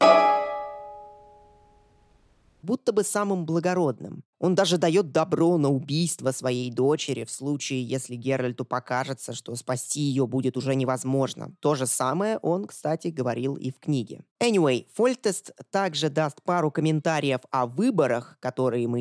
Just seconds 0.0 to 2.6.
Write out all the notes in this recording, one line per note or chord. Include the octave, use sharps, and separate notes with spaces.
G#4 D5 E5 G#5